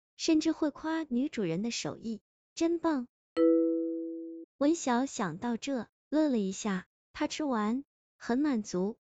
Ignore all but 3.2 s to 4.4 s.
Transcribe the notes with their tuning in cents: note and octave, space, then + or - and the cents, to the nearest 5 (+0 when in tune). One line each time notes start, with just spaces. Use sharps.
E4 +0 B4 +0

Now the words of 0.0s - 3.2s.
甚至会夸女主人的手艺真棒。